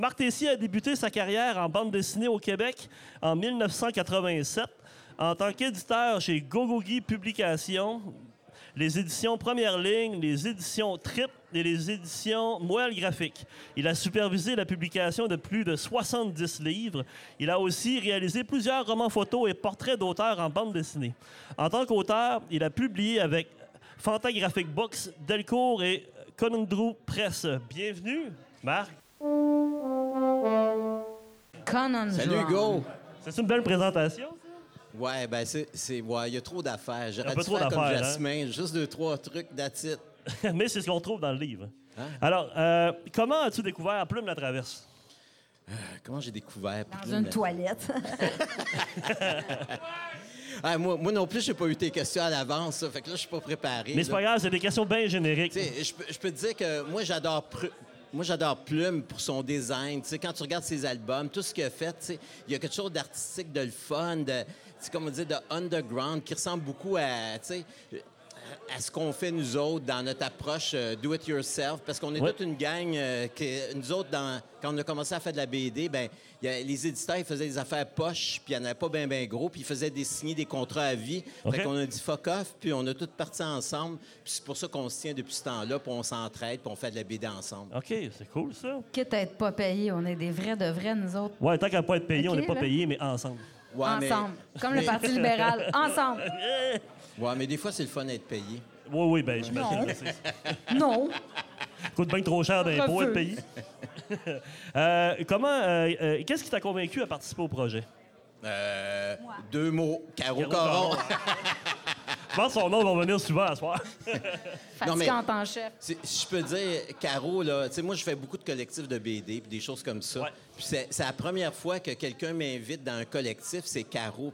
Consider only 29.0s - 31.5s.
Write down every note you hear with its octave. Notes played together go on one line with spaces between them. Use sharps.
D4
C4
C4
A3
A3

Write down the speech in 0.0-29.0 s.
Marc Tessier a débuté sa carrière en bande dessinée au Québec en 1987 en tant qu'éditeur chez Gogogi Publications. Les éditions Première Ligne, les éditions Trip et les éditions Moelle Graphique. Il a supervisé la publication de plus de 70 livres. Il a aussi réalisé plusieurs romans photos et portraits d'auteurs en bande dessinée. En tant qu'auteur, il a publié avec Fantagraphic Books, Delcourt et Conundrum Press. Bienvenue, Marc.